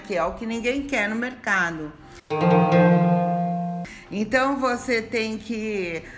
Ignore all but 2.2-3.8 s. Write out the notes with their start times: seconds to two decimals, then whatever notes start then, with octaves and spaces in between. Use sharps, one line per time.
2.30 D#3
2.41 F3
2.50 D#3
2.72 F3